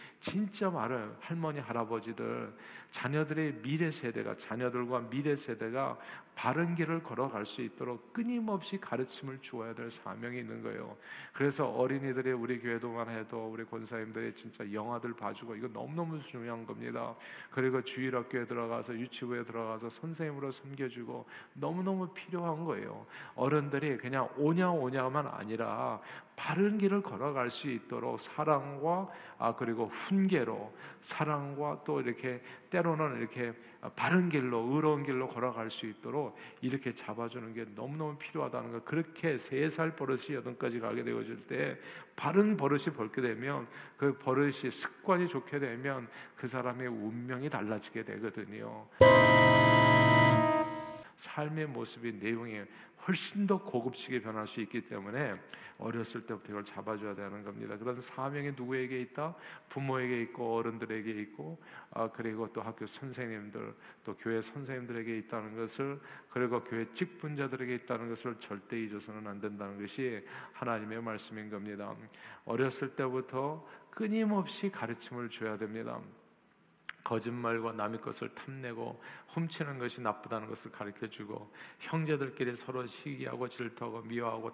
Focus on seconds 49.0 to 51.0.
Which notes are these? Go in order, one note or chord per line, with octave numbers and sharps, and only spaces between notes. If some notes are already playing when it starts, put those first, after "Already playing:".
A#2 C#3 D#4 E4 C5 B5